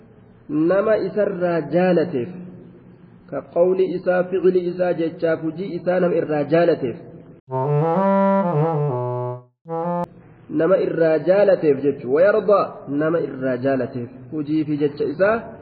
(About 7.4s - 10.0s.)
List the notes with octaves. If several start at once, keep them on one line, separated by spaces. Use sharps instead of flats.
C3
D3
E3
G3
F3
D3
E3
D3
B2
E3
F3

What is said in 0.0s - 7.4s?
نما إسر جالته كقول إسا فعل إسا جتشاف جي إسا نم إر جالته